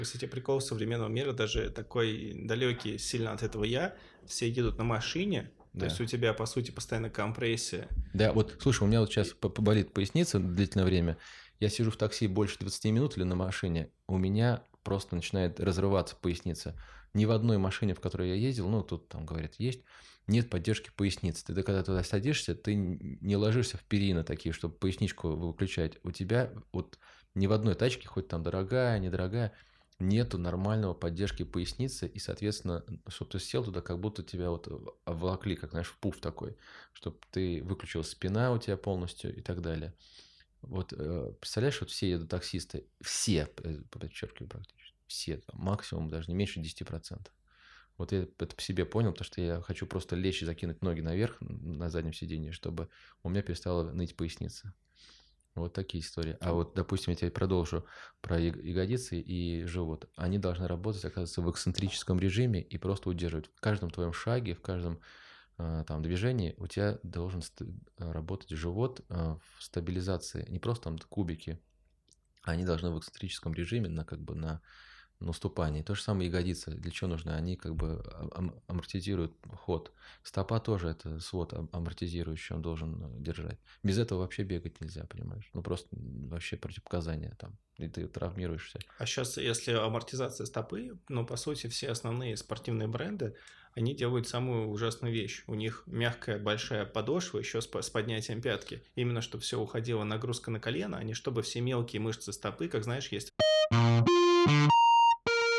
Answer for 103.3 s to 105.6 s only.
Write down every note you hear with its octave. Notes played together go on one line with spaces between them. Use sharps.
D#5
A#2
F4
D3
A#5
A#4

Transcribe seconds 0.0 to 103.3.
кстати, прикол современного мира, даже такой далекий сильно от этого я, все едут на машине, то Да. есть у тебя, по сути, постоянно компрессия. Да, вот, слушай, у меня вот сейчас поболит поясница длительное время. Я сижу в такси больше 20 минут или на машине, у меня просто начинает разрываться поясница. Ни в одной машине, в которой я ездил, ну, тут там, говорят, есть, нет поддержки поясницы. Ты когда туда садишься, ты не ложишься в перины такие, чтобы поясничку выключать. У тебя вот ни в одной тачке, хоть там дорогая, недорогая, нету нормального поддержки поясницы, и, соответственно, чтобы ты сел туда, как будто тебя вот обволокли, как, знаешь, в пуф такой, чтобы ты выключил спина у тебя полностью и так далее. Вот э, представляешь, вот все едут таксисты, все, э, подчеркиваю практически, все, там, максимум даже не меньше 10%. Вот я это по себе понял, потому что я хочу просто лечь и закинуть ноги наверх на заднем сиденье, чтобы у меня перестала ныть поясница. Вот такие истории. А вот, допустим, я тебе продолжу про яг- ягодицы и живот. Они должны работать, оказывается, в эксцентрическом режиме и просто удерживать. В каждом твоем шаге, в каждом э, там движении у тебя должен э, работать живот э, в стабилизации. Не просто там кубики, они должны в эксцентрическом режиме на как бы на уступании. То же самое ягодицы. Для чего нужны? Они как бы ам- амортизируют ход. Стопа тоже это свод ам- амортизирующий, он должен держать. Без этого вообще бегать нельзя, понимаешь? Ну просто вообще противопоказания там. И ты травмируешься. А сейчас, если амортизация стопы, ну, по сути, все основные спортивные бренды, они делают самую ужасную вещь. У них мягкая большая подошва еще с, с поднятием пятки. Именно, чтобы все уходила нагрузка на колено, а не чтобы все мелкие мышцы стопы, как знаешь, есть